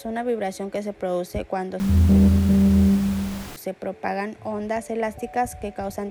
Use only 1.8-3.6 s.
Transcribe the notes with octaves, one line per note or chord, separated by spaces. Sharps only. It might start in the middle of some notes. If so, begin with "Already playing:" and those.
Already playing: G3
E2
G3
G3
G3
E2